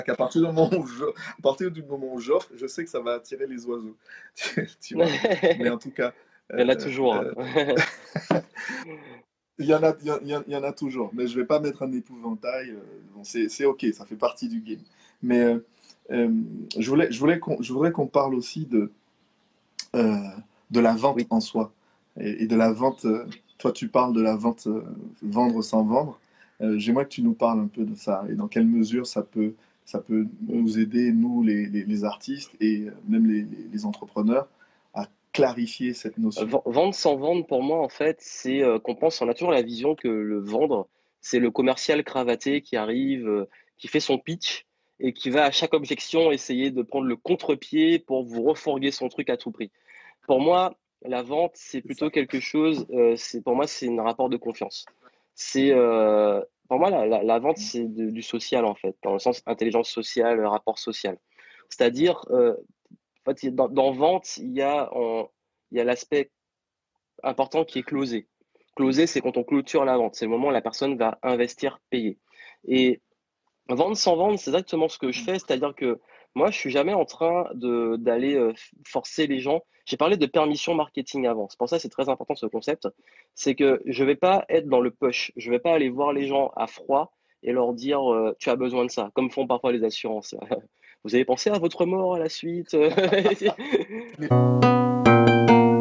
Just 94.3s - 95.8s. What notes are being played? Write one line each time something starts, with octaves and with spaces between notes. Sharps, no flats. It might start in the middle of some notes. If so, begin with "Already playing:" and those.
Already playing: B2 C#4 F#5
B3
A#2 G5
G5
A#3 F#5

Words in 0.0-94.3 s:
qu'à partir du moment où je, à partir du moment où j'offre, je sais que ça va attirer les oiseaux. tu vois. Mais en tout cas, il y en a toujours. Hein. Euh, il, y en a, il, y en a, toujours, mais je vais pas mettre un épouvantail. Euh, c'est ok, ça fait partie du game. Mais euh, je voulais, je voulais qu'on, je voudrais qu'on parle aussi de, de la vente en soi et, de la vente. toi, tu parles de la vente, vendre sans vendre. J'aimerais que tu nous parles un peu de ça et dans quelle mesure ça peut, ça peut nous aider, nous, les, les, artistes et même les, les entrepreneurs, clarifier cette notion Vendre sans vendre, pour moi, en fait, c'est euh, qu'on pense, on a toujours la vision que le vendre, c'est le commercial cravaté qui arrive, euh, qui fait son pitch et qui va à chaque objection essayer de prendre le contre-pied pour vous refourguer son truc à tout prix. Pour moi, la vente, c'est plutôt quelque chose, euh, c'est pour moi, c'est un rapport de confiance. C'est pour moi, la, la, vente, c'est du social, en fait, dans le sens intelligence sociale, rapport social. C'est-à-dire, en fait, dans, vente, il y a, l'aspect important qui est closé. Closé, c'est quand on clôture la vente. C'est le moment où la personne va investir, payer. Et vendre sans vendre, c'est exactement ce que je fais. C'est-à-dire que moi, je suis jamais en train d'aller euh, forcer les gens. J'ai parlé de permission marketing avant. C'est pour ça que c'est très important ce concept. C'est que je vais pas être dans le push. Je vais pas aller voir les gens à froid et leur dire euh, tu as besoin de ça, comme font parfois les assurances. vous avez pensé à votre mort à la suite Mais